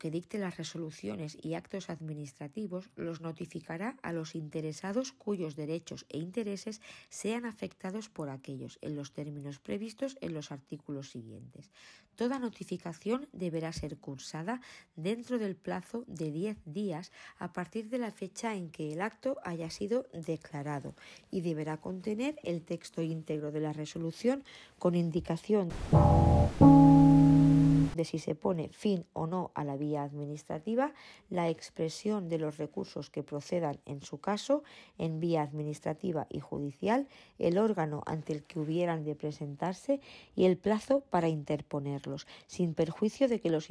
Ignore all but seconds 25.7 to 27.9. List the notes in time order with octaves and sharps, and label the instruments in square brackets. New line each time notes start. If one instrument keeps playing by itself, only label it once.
[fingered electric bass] E1 A1 D3 E3
D#3 C#4